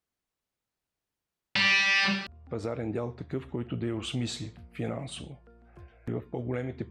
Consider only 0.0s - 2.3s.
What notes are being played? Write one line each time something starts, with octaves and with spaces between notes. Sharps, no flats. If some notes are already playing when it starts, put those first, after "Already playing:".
G3